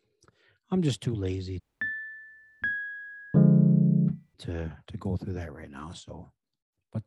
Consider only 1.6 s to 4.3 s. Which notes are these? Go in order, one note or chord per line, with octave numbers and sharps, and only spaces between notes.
A6
G#6
D3 F3 G#3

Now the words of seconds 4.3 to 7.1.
to to go through that right now. So, but